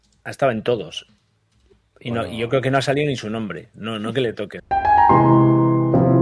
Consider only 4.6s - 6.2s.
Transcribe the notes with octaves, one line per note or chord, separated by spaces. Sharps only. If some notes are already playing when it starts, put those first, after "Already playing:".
G5
G#5
A#5
C3 E3 G#3 C6
C3 F3 C4 E4